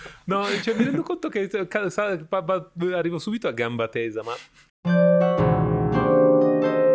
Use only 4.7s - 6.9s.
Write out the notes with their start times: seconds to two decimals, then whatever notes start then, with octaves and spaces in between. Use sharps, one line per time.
4.85 F3 D5 G6
5.20 F#4 E5 F#5
5.37 G#1 C#2 B2 D#3 E3
5.92 A#3 C4 D4 F#4 G4 C5
6.41 D#5
6.62 A4 C5 D#5